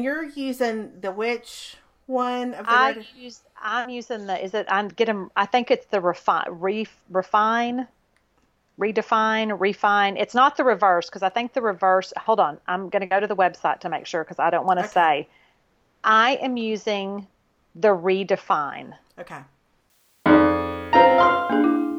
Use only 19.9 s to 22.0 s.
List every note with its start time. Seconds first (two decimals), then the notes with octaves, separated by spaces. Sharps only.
20.26 F2 D#4 G#4 D5
20.93 C4 F4 A#5
21.18 F5 C6 F6
21.50 A#3 D4 G#4
21.64 E4